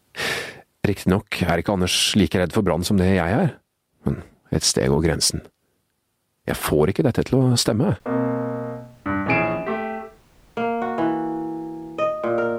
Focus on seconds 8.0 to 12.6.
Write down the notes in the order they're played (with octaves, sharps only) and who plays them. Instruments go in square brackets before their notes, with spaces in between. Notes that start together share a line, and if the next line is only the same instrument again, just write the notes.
[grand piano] B2 A#3 C4
G2
A#1 E3 C#4 G#4 D7 E7
A3 G4
[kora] A#3
F#4
E3
D#5
A#2
A#4